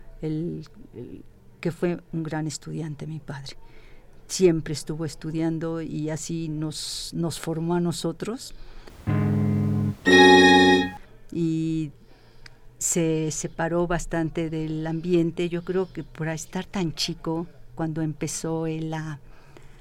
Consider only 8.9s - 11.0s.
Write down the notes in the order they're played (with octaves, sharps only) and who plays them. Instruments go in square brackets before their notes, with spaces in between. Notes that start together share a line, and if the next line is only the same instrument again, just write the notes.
[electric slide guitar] G#2 D3 G#3
[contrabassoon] F#2 [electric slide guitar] C4 A4 [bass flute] F#4 [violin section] G#5 A#6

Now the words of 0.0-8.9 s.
el, porque fue un gran estudiante mi padre. Siempre estuvo estudiando y así nos, nos formó a nosotros